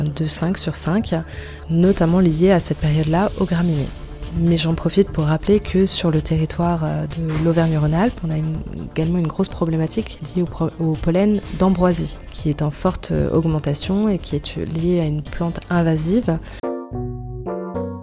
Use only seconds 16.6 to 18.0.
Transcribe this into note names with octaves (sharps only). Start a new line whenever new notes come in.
C4 F4 A#4 D5
G#1 B2 F#4
F#3 F4 A4 B4 D5 F5
F#2 B3 A#4 C#5